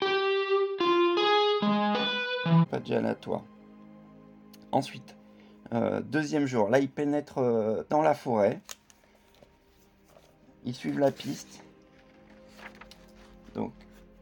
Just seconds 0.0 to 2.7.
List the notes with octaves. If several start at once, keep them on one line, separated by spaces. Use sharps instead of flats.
G4
F4
G#4
G#3
B4
E3